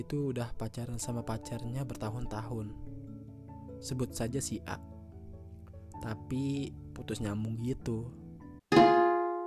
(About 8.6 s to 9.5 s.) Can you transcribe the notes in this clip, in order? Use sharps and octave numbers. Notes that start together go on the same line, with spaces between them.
F4 G#4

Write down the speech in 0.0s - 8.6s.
itu udah pacaran sama pacarnya bertahun-tahun. Sebut saja si A. Tapi putus nyambung gitu